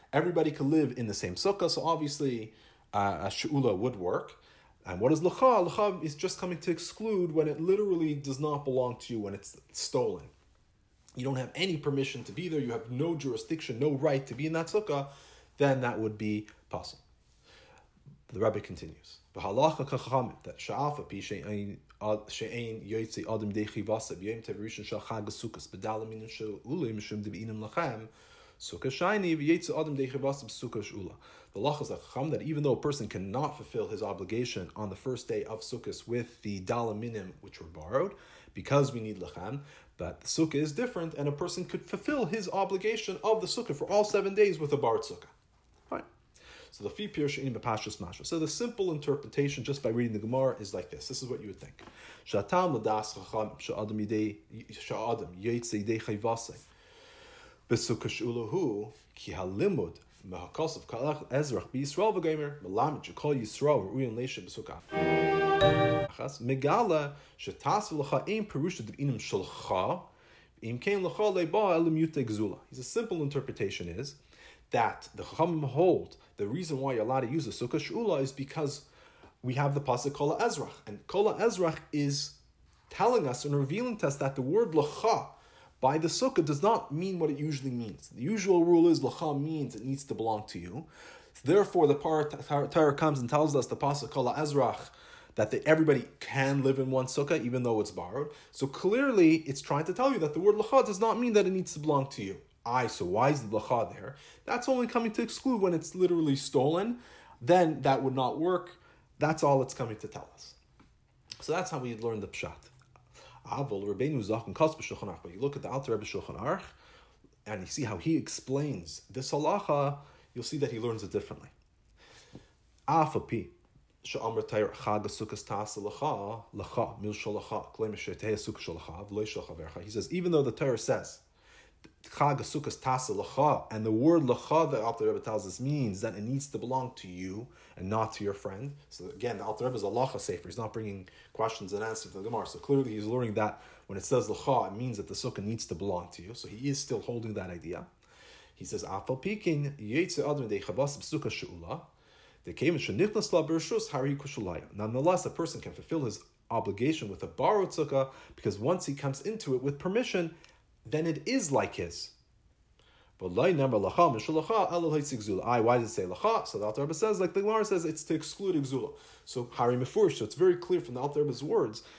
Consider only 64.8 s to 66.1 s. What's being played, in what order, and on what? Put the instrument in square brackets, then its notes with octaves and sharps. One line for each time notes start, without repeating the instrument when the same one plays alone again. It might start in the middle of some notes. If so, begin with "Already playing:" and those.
[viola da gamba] E2 D#3 D#4 [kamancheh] G4
[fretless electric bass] A#1 C3 D#3 [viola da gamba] A#4 [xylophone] D5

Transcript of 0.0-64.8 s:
Everybody can live in the same sukkah, so obviously uh, a she'ula would work. And what is lacha? Lacha is just coming to exclude when it literally does not belong to you, when it's stolen. You don't have any permission to be there, you have no jurisdiction, no right to be in that sukkah, then that would be possible. The rabbi continues. That sha'afa pi she'ein yoytzi adam dechi vasa b'yem tev shal chag sukkos b'dalam minin shel ulim debinim lachem sukkah shiny v'yetzi adam dechi vasa b'sukkah shula. The lach is chacham that even though a person cannot fulfill his obligation on the first day of sukkahs with the dalaminim which were borrowed, because we need lachem, but the sukkah is different, and a person could fulfill his obligation of the sukkah for all seven days with a borrowed sukkah. So the fi. So the simple interpretation just by reading the Gemara is like this. This is what you would think. Shatam. Besukash ulahu ki halimud mahakosov kalach ezrach biyisrael v'geimer melamed shekol yisrael v'uyin leisha besuka